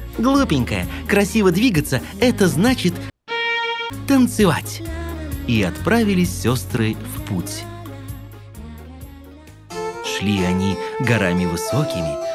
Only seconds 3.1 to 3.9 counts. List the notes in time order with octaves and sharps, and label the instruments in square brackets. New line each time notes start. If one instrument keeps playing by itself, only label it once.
[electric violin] A#4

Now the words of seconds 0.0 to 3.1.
«Глупенькая, красиво двигаться– это значит